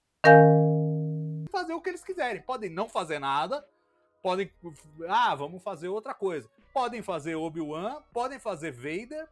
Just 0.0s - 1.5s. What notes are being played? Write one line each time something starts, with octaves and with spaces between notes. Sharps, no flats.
D#3 C#4 A#4 F5 G#5 G6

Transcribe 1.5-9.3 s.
fazer o que eles quiserem. Podem não fazer nada, podem. Ah, vamos fazer outra coisa. Podem fazer Obi-Wan, podem fazer Vader,